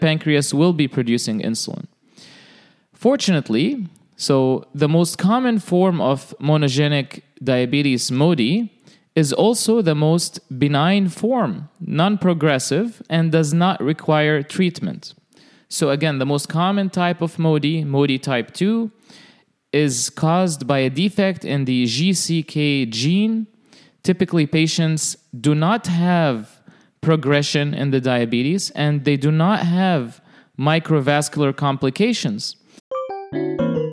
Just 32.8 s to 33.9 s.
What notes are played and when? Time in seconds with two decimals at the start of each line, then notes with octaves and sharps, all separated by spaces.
32.91 C5 D6
33.09 G4 G5
33.32 D3 C#4 D4 E4 F#4
33.59 E3 A#3 C4 C#4 C5 C#5
33.74 D#3 A#4 B4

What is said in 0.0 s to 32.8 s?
pancreas will be producing insulin. Fortunately, so the most common form of monogenic diabetes, MODY, is also the most benign form, non progressive, and does not require treatment. So, again, the most common type of MODY, MODY type 2, is caused by a defect in the GCK gene. Typically, patients do not have progression in the diabetes and they do not have microvascular complications.